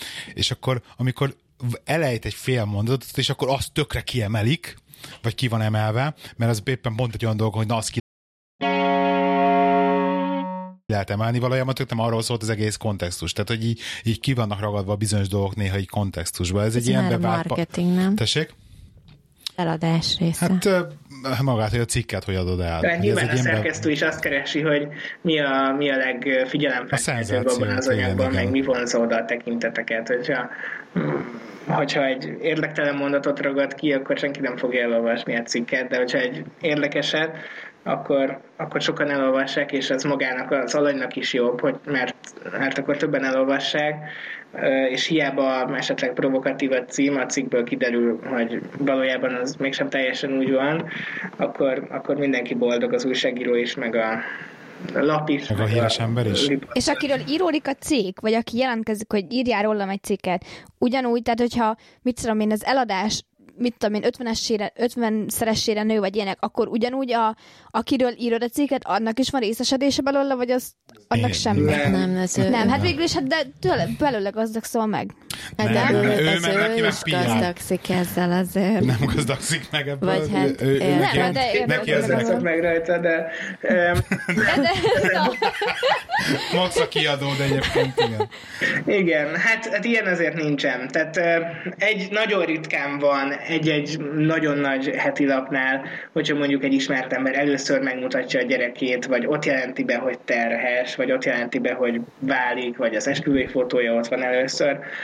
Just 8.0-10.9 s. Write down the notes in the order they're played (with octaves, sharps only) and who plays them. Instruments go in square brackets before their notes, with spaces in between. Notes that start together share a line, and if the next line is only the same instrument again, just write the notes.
[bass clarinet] F#3 [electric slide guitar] C#4 [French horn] G#4 [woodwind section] F5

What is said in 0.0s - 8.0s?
és akkor amikor elejt egy fél mondatot, és akkor azt tökre kiemelik, vagy ki van emelve, mert az éppen pont egy olyan dolog, hogy na azt ki